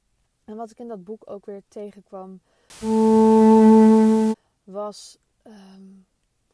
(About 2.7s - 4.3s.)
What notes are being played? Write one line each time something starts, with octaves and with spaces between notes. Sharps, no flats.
A3